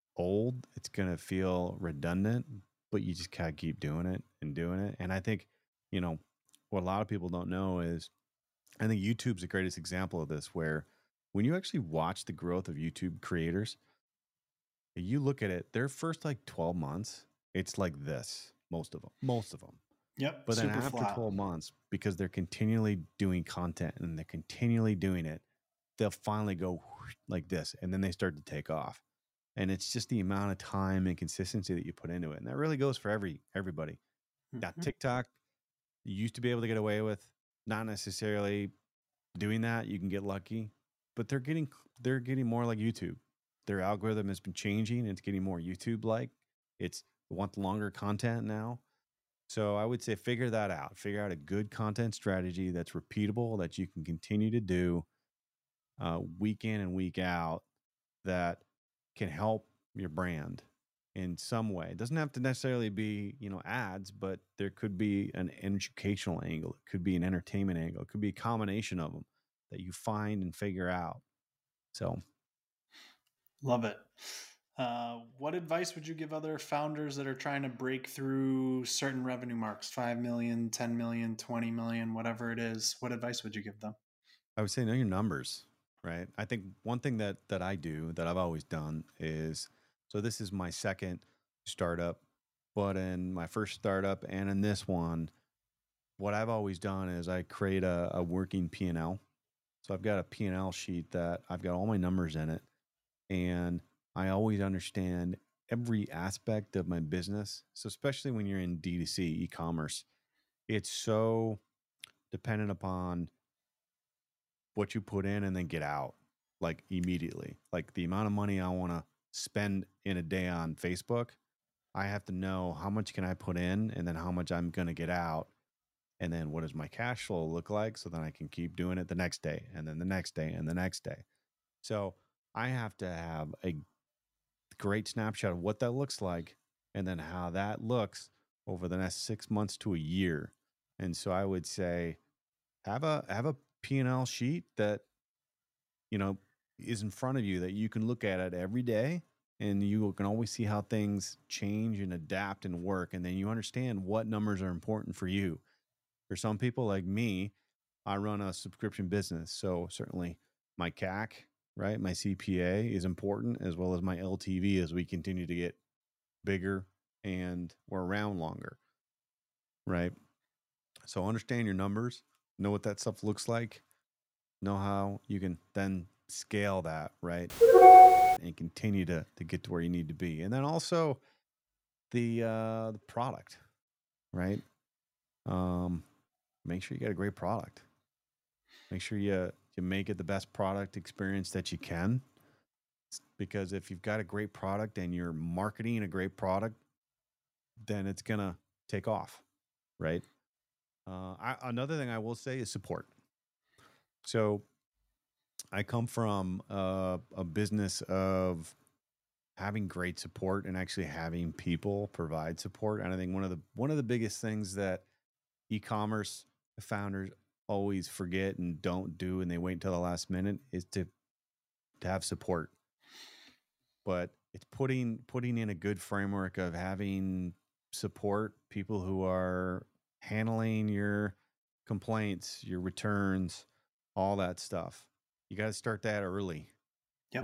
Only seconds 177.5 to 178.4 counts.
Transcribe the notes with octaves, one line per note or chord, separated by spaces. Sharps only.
A#4
C5
F#4
F#5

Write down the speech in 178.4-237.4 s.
And continue to to get to where you need to be. And then also the uh the product right? Um make sure you got a great product. Make sure you you make it the best product experience that you can because if you've got a great product and you're marketing a great product then it's gonna take off right uh I, another thing i will say is support so I come from a, a business of having great support and actually having people provide support. And I think one of the one of the biggest things that e-commerce founders always forget and don't do and they wait until the last minute is to to have support. But it's putting putting in a good framework of having support, people who are handling your complaints, your returns, all that stuff you got to start that early. Yep.